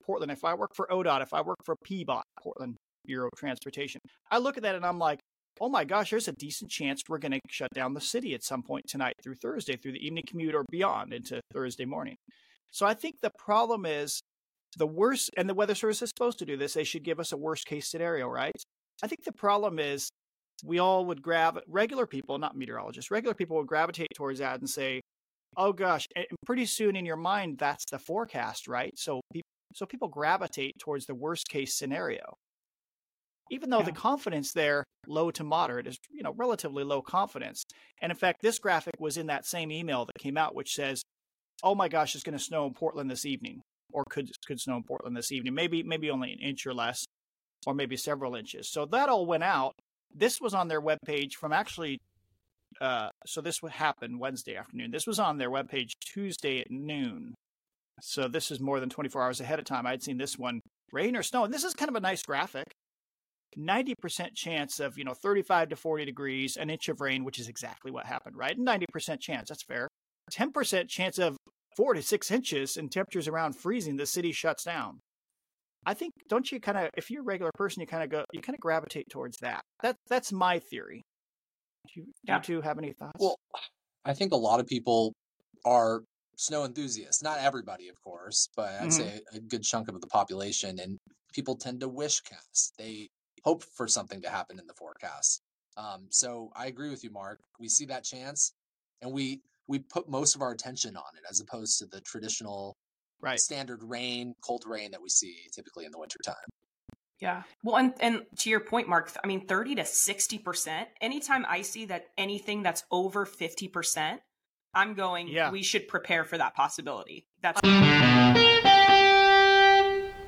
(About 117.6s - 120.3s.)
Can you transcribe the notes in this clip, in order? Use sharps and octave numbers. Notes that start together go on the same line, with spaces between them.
G3
D3
B2
A#4
G4
G4